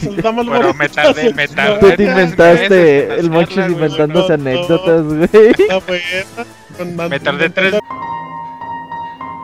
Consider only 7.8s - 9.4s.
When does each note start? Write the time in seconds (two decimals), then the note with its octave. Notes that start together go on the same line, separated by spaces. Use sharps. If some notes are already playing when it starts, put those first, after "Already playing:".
Already playing: A#5
7.90 C6
8.02 A#5
8.61 A#5
8.91 A#5
9.21 C6